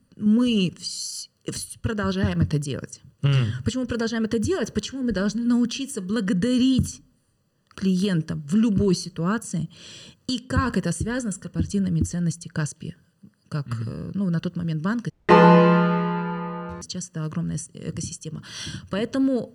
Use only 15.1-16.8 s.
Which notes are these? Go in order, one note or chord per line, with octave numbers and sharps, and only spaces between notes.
F3 G#3 B4 A5 C6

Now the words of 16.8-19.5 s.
сейчас это огромная экосистема. Поэтому,